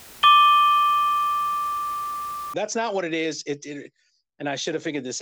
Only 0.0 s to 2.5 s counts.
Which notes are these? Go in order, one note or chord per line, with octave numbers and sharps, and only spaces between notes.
D6 A6 D#7 G7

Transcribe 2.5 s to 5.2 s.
that's not what it is. It, it, and I should have figured this